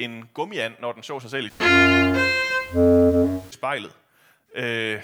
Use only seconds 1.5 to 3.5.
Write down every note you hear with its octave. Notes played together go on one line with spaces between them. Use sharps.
F#2 F4
C5
F2
F2
F#2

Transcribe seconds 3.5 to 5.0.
spejlet. Øh,